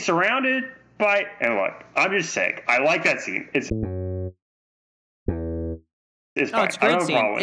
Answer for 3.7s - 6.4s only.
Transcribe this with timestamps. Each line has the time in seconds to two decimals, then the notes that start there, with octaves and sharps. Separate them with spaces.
3.71 A2
3.83 F#2
5.28 E2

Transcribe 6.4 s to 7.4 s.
it's Oh, fine. it's a I don't great scene, and